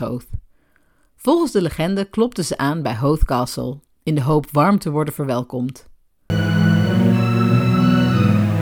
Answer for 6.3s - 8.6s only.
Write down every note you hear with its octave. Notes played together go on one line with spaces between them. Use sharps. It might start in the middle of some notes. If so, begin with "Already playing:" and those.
Already playing: G#2 E3 F#6
F#6
A#2 F#3 F#6
E6
E2 B2 F#3 E6
F#6
G#2 E3 D#6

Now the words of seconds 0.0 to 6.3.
Howth. Volgens de legende klopte ze aan bij Howth Castle, in de hoop warm te worden verwelkomd.